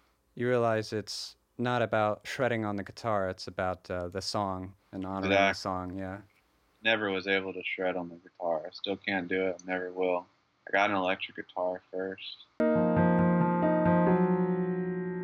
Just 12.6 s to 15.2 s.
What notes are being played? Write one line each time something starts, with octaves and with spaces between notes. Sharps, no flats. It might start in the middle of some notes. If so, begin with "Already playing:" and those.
Already playing: A#3 D#4
F3
F3
F3
F3
D#4
F3
F#3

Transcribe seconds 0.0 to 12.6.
you realize it's not about shredding on the guitar; it's about uh, the song and honoring the song. Yeah. Never was able to shred on the guitar. I still can't do it. Never will. I got an electric guitar first.